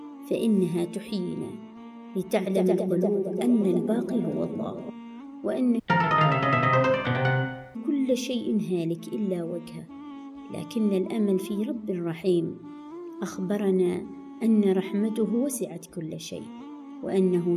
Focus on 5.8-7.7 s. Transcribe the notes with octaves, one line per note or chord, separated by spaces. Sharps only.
F3 A#4
E3 A4
D#5
D#3
C#3 F5
C3 E5
C#3 D#5
B2 E5
C3 D#5
C5
C5
D5
B2 F#5
C3 G5
F#5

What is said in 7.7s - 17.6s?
كل شيء هالك إلا وجهه. لكن الأمل في رب رحيم أخبرنا أن رحمته وسعت كل شيء. وأنه